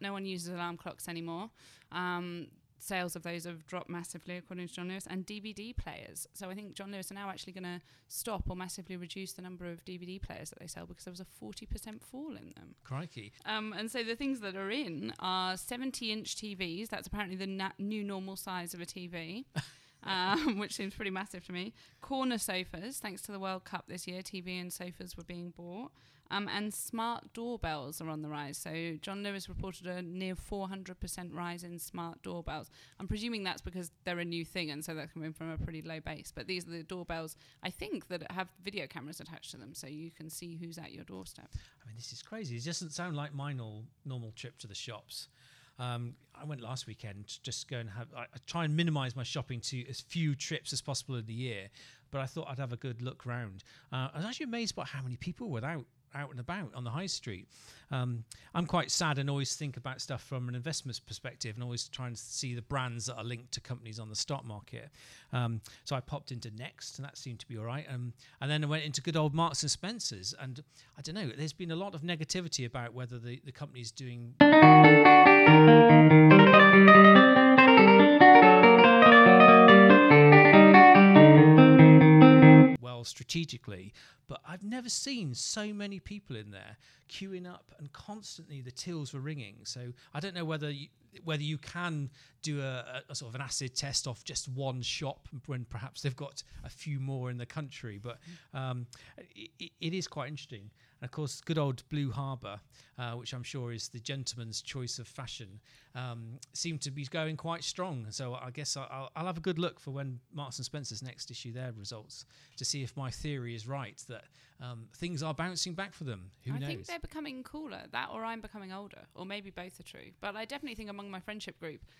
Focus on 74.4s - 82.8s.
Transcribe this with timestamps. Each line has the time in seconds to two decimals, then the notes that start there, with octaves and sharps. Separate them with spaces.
74.41 D4
74.52 D#4
74.62 D#3 F#4
74.84 D4 A4
75.05 D4 F#4
75.25 D4 G4
75.46 D#3 A#4
75.68 A#3
75.89 D#3
76.11 D#3
76.31 G3 C5
76.39 A#4
76.47 C5
76.53 G3 D#5
76.59 D5
76.73 G3
76.88 D#5
76.95 G3
77.04 D#5
77.15 C4 D5
77.36 C4
77.58 C4 C5
77.68 A#4
77.77 G3 A4
77.88 A#4
77.99 D4
78.21 D4 F#4
78.35 A#4
78.42 F#3 A4
78.63 A#3 A#4
78.78 A#4
78.84 A#3 C5
79.02 A#3 D#5
79.12 D5
79.26 F#3
79.40 D#5
79.48 A#3
79.68 G3 D5
79.90 D4 C5
80.10 D3 A4
80.32 D4 G4
80.45 D4
80.53 G3 D#4
80.74 D4 F#4
80.95 G3 G4
81.16 D3 D#4
81.37 D#3
81.58 C4
81.79 D#3
82.01 D#3
82.22 C4
82.42 D#3